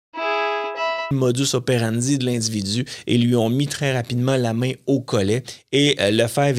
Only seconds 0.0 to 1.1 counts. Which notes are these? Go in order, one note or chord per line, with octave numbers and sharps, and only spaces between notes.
E4 G#4
E5 B5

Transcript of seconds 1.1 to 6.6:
modus operandi de l'individu et lui ont mis très rapidement la main au collet et euh, Lefebvre